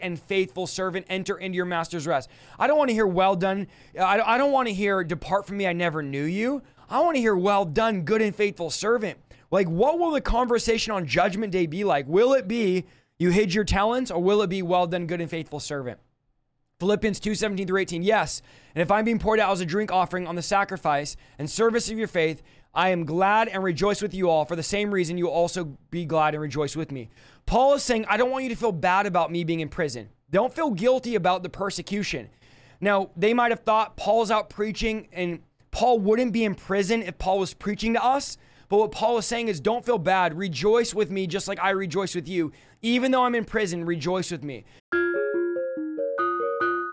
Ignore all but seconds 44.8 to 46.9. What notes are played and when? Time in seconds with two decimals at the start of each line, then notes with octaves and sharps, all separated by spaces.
44.92 F4 F6 G#6
45.14 G#4 C#5
45.34 F4
45.56 C5
45.77 D#4
45.97 A#4 C#5
46.18 F4 D#6 F#6
46.40 A#4 C#5
46.60 F4 D#6 F#6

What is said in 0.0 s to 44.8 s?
and faithful servant, enter into your master's rest. I don't want to hear, Well done. I don't want to hear, Depart from me, I never knew you. I want to hear, Well done, good and faithful servant. Like, what will the conversation on Judgment Day be like? Will it be, You hid your talents, or will it be, Well done, good and faithful servant? Philippians 2 17 through 18. Yes, and if I'm being poured out as a drink offering on the sacrifice and service of your faith, I am glad and rejoice with you all. For the same reason, you also be glad and rejoice with me. Paul is saying, I don't want you to feel bad about me being in prison. Don't feel guilty about the persecution. Now, they might have thought Paul's out preaching and Paul wouldn't be in prison if Paul was preaching to us. But what Paul is saying is, don't feel bad. Rejoice with me, just like I rejoice with you. Even though I'm in prison, rejoice with me.